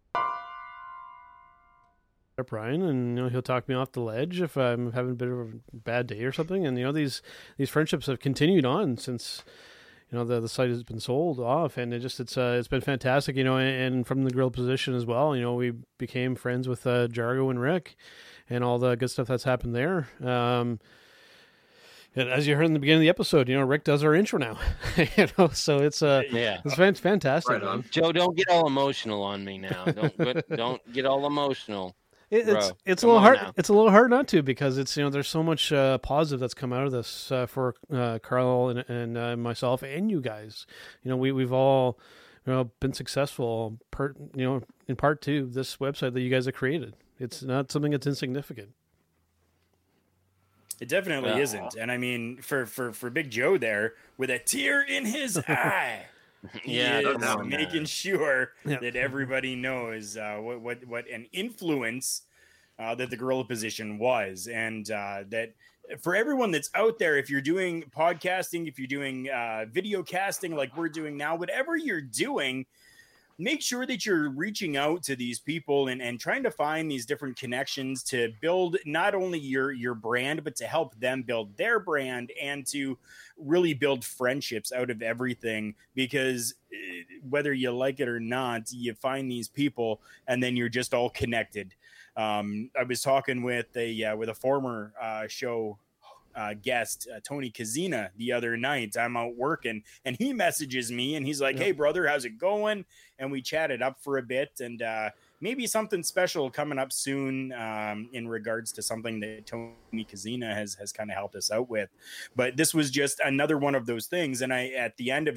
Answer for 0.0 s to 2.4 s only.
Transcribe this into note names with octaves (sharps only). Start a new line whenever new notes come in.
F5 B5 C6 D6 F#6